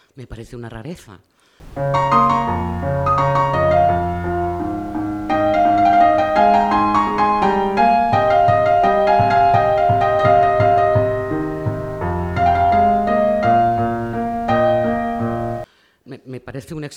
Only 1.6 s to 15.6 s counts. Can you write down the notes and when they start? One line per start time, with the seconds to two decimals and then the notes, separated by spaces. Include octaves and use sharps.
1.76 C#3
1.94 A#5 C#6
2.12 A#3 C6 D#6
2.29 A#5 C#6
2.47 F2
2.82 C#3
3.06 D#6
3.18 C#3 A#5 C#6
3.35 A#5 C#6
3.53 F2 D#5
3.71 F5
3.89 F2
4.24 F3
4.60 G#2
4.95 G#2
5.29 G#2 D#5 G5
5.54 F5
5.65 G#2
5.78 F5
5.85 G5
5.93 F5
6.00 G#2 D#5
6.18 D#5 G5
6.36 G#3 F5 G#5
6.54 G5 A#5
6.71 G#2 G#5 C6
6.94 A#5 C#6
7.07 G#3
7.18 G#5 C6
7.42 G3 G5 A#5
7.77 A#3 F5 G#5
8.12 C3 D#5 G5
8.30 F5
8.48 C3 D#5
8.66 F5
8.83 G3 D#5 G5
9.07 F5 G#5
9.19 C3
9.30 F5 G#5
9.54 C3 D#5 G5
9.77 F5
9.89 C3
10.01 D#5 G5
10.19 D#5
10.25 C3 F5
10.42 D#5
10.60 C3 F5
10.78 D#5
10.95 C3
11.30 D#3
11.66 C3
12.01 F2
12.36 C3 F5
12.46 G5
12.55 F5
12.72 G#3 F5
13.07 A#3 D#5
13.43 A#2 F5
13.78 A#2
14.13 A#3
14.48 A#2 D#5 G5
14.84 A#3
15.19 A#2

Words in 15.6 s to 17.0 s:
me, parece